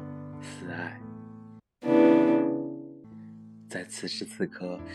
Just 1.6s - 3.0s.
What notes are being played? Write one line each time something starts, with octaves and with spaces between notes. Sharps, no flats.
C#3 E3 B3 D4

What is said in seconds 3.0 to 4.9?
在此时此刻，